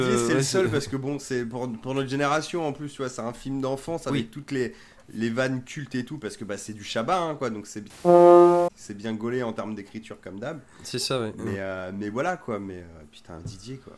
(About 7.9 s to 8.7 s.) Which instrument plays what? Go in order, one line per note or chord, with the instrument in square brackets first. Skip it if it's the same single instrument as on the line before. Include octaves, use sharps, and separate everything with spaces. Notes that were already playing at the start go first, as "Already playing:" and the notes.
[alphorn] F3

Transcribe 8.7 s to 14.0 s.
c'est bien gaulé en termes d'écriture comme d'hab. C'est ça, ouais. Mais, euh, mais voilà, quoi, mais euh, putain, Didier, quoi.